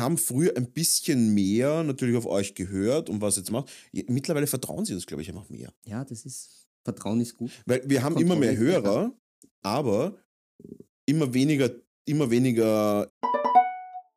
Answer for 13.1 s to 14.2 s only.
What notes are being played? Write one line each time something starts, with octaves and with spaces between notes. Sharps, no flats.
B5
D5
B5
F#5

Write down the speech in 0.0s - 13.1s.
haben früher ein bisschen mehr natürlich auf euch gehört und was jetzt macht. Mittlerweile vertrauen sie uns, glaube ich, einfach mehr. Ja, das ist. Vertrauen ist gut. Weil wir haben immer mehr Kontrolle Hörer, aber immer weniger, immer weniger